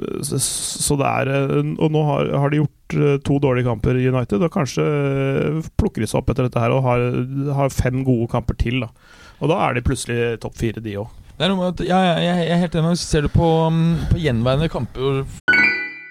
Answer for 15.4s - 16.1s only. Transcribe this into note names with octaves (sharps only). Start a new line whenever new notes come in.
F#6
C#7
B6
D7